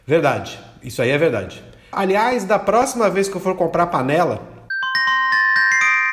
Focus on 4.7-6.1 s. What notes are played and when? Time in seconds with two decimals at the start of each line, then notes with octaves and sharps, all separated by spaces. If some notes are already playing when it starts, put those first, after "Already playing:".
Already playing: G6
4.83 C6
4.95 A#6
5.07 C6
5.32 C6 A6
5.56 G6 A#6
5.72 C7
5.81 D#6 D7